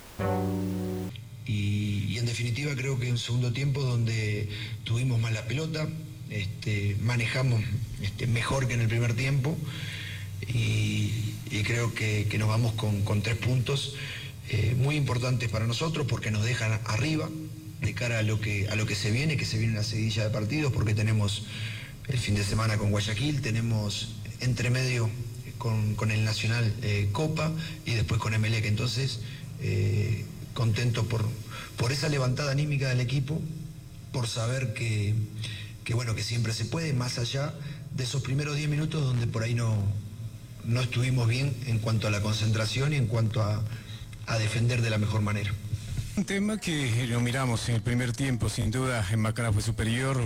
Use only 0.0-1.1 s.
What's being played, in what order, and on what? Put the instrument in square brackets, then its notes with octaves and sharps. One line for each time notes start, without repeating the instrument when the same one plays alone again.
[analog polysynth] G2 F#3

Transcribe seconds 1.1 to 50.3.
Y, en definitiva creo que en segundo tiempo donde tuvimos más la pelota, este, manejamos este, mejor que en el primer tiempo y, creo que, nos vamos con tres puntos. Eh, muy importantes para nosotros porque nos dejan arriba de cara a lo que, a lo que se viene, que se viene una seguidilla de partidos, porque tenemos el fin de semana con Guayaquil, tenemos entre medio con, el Nacional eh, Copa y después con Emelec. Entonces, eh, contento por, por esa levantada anímica del equipo, por saber que, bueno, que siempre se puede, más allá de esos primeros 10 minutos donde por ahí no, no estuvimos bien en cuanto a la concentración y en cuanto a a defender de la mejor manera. Un tema que lo miramos en el primer tiempo, sin duda, en Macará fue superior,